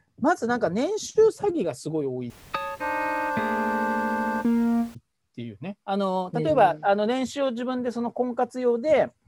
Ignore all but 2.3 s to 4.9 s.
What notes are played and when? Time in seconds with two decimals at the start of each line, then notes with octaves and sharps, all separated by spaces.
2.54 C#5 A5 D#6
2.80 D4 D#4 C5
3.37 A3 A#3 G#4
4.45 A#3